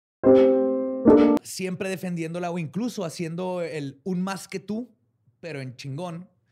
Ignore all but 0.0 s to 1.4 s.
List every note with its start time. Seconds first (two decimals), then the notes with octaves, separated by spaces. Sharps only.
0.23 C4 G4 C5
1.05 A#3 D4 A4